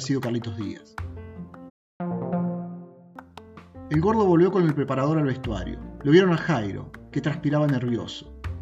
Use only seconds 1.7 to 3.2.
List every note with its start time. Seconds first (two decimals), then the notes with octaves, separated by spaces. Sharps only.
2.00 F3
2.11 A#2
2.22 C3
2.33 F3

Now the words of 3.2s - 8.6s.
El gordo volvió con el preparador al vestuario. Lo vieron a Jairo, que transpiraba nervioso.